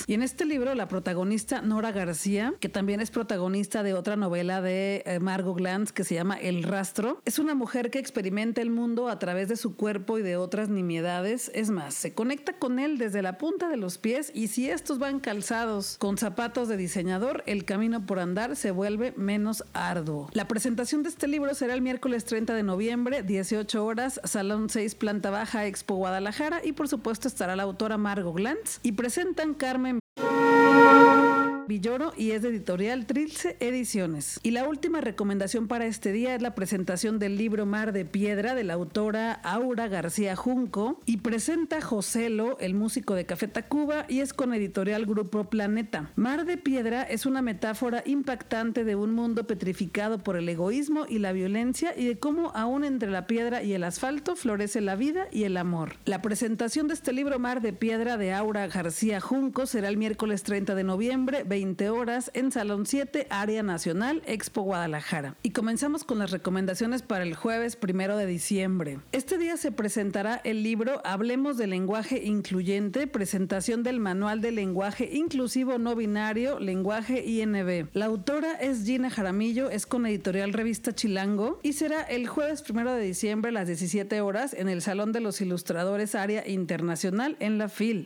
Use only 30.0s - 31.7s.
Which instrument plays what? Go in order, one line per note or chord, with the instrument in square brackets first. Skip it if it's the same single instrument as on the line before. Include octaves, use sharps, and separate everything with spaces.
[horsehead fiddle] C#4 A#4